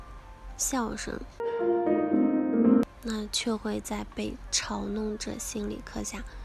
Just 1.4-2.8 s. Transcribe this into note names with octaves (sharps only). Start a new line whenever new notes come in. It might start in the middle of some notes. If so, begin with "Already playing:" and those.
Already playing: A#4
F4
D#4
C4
A#3
C4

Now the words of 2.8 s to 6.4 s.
那却会在被嘲弄者心里刻下